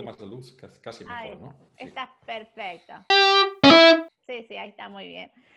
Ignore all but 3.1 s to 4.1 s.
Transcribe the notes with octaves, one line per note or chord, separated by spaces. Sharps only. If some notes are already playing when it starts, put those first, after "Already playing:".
Already playing: G4
C#4
E4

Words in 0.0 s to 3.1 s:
más de luz, casi, Ahí mejor, ¿no? Sí. Perfecto.